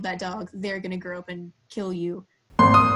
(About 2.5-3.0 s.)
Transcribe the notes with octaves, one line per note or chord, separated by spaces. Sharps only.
G#1 C6
D#6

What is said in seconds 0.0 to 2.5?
that dog they're going to grow up and kill you